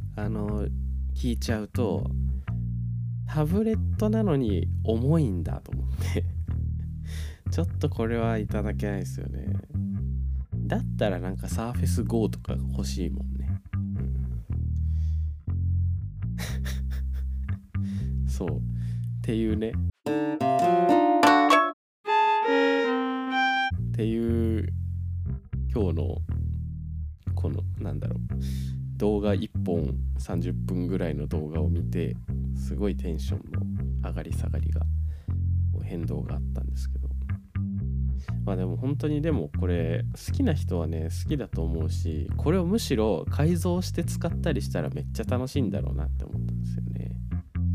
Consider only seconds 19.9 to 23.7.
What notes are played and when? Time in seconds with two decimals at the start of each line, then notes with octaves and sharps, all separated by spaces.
20.06 D3 D#4
20.41 C3 F5
20.62 F3 F#3
20.89 D4 D#4 F4
21.23 D3 D4 F#4
21.50 F4 C#5 E5 C#6
22.06 G#4 A5
22.44 C#4 A#4
22.87 C4
23.32 G5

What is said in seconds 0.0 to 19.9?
あの聞いちゃうとタブレットなのに重いんだと思って。ちょっとこれはいただけないですよね。だったらなんかサーフェス GO とか欲しいもんね、う ん、 そう。っていうね。